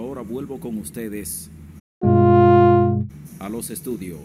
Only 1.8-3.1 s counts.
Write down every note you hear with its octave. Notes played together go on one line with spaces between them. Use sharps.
G2 B2 G#3 F4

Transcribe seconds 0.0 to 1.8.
Ahora vuelvo con ustedes